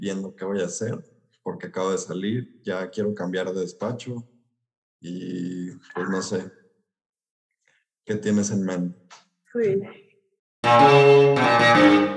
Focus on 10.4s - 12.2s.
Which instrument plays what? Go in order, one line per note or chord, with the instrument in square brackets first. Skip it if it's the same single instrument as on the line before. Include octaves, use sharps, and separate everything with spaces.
[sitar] A#2
C#3
B2
A#2
A#2
G2